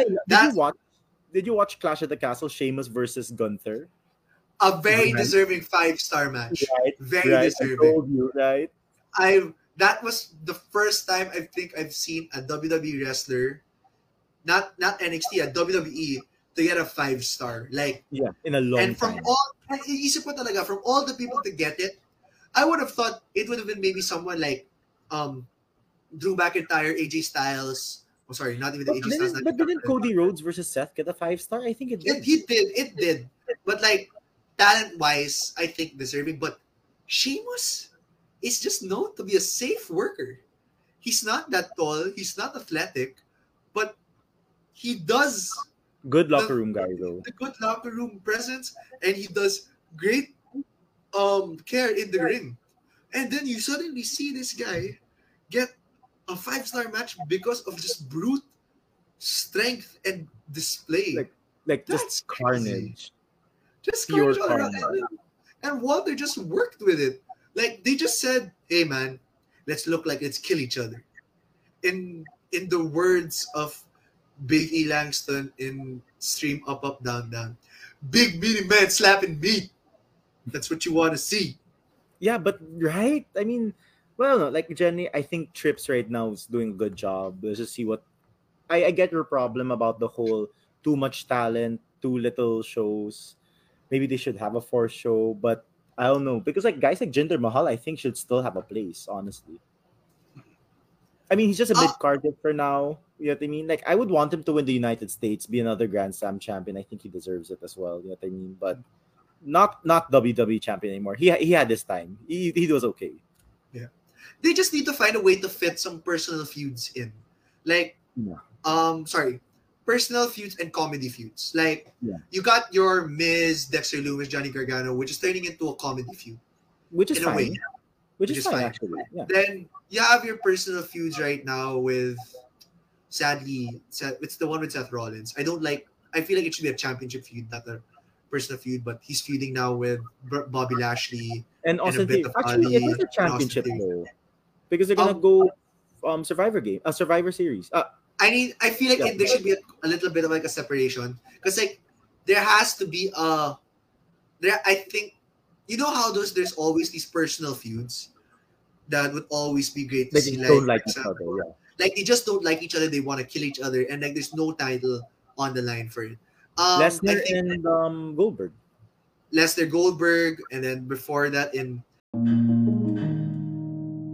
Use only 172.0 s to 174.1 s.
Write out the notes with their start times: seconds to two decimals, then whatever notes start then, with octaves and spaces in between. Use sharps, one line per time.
172.14 A#2
172.31 A#2
172.49 A#2
172.67 G#3
172.84 D#4
173.02 D#3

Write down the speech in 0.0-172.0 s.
Did That's- you watch? Did you watch Clash at the Castle? Sheamus versus Gunther. a very Right. deserving five star match. Right. Very right. I deserving. told you, right? I that was the first time I think I've seen a WWE wrestler, not not NXT, a WWE to get a five star. Like Yeah, in a long and from time. all and iisip ko talaga from all the people to get it, I would have thought it would have been maybe someone like um Drew McIntyre, AJ Styles. Oh, sorry, not even the but AJ Styles. didn't, but didn't Cody Rhodes versus Seth get a five star? I think it It, did. he did, it did. But like talent wise, I think deserving. But Sheamus is just known to be a safe worker. He's not that tall. He's not athletic, but he does Good locker room guy though. the good locker room presence, and he does great um care in the ring. And then you suddenly see this guy get a five star match because of just brute strength and display. Like, Like That's just crazy. carnage. just pure carnage all around. carnage. And, and Walter just worked with it. Like they just said, "Hey man, let's look like let's kill each other." In in the words of Big E Langston in Stream Up Up Down Down, big meaty man slapping meat. That's what you want to see. Yeah, but right? I mean, well, like Jenny, I think Trips right now is doing a good job. Let's just see what I, I get your problem about the whole too much talent, too little shows. Maybe they should have a fourth show, but I don't know. Because like guys like Jinder Mahal, I think should still have a place, honestly. I mean, he's just a bit Ah. carded for now. You know what I mean? Like, I would want him to win the United States, be another Grand Slam champion. I think he deserves it as well. You know what I mean? But not not WWE champion anymore. He he had his time. He he was okay. Yeah, they just need to find a way to fit some personal feuds in, like, Yeah. um, sorry, personal feuds and comedy feuds. Like, Yeah. you got your Miz, Dexter Lumis, Johnny Gargano, which is turning into a comedy feud. Which is In a fine. way. Which, Which is, is fine, actually. Yeah. Then you have your personal feuds right now with, sadly, Seth, it's the one with Seth Rollins. I don't like. I feel like it should be a championship feud, not a personal feud. But he's feuding now with B- Bobby Lashley. And a bit Theory. of Actually, it Ali is a championship though. Because they're gonna Um, go um Survivor game, a Survivor series. Uh I need. I feel like Yeah. there should be a, a little bit of like a separation because like there has to be a. There, I think, you know how those there's always these personal feuds that would always be great to they see. just Like, don't like each other. Yeah. like they just don't like each other. They want to kill each other, and like there's no title on the line for it. Um, Lesnar and um Goldberg. Lesnar Goldberg, and then before that, in